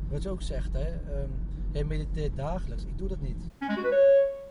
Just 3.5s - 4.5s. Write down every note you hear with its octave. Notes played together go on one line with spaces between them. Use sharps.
C#4
G#3
F#4
B4
C#5